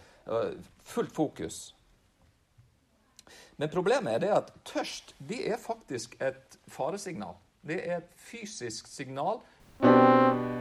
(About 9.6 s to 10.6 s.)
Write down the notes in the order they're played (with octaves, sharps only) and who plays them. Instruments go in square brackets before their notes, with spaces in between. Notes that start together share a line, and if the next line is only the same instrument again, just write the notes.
[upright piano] B2 B3 D4 G4 [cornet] C4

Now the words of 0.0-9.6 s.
og, fullt fokus. Men problemet er det at tørst det er faktisk et faresignal. Det er et fysisk signal